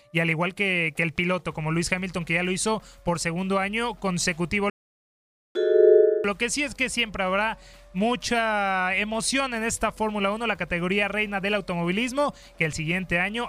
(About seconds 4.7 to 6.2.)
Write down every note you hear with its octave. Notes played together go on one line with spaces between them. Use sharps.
F4 F#4 G#4 A4 D#5